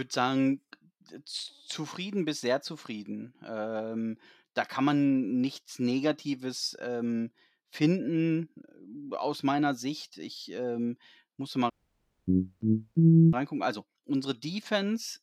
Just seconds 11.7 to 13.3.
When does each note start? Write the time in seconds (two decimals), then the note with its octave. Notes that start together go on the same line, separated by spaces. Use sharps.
12.28 F#2
12.63 A2
12.97 E3